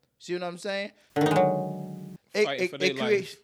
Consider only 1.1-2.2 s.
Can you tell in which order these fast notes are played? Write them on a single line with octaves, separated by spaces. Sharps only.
D3 D#3 D#4 G#3 F#3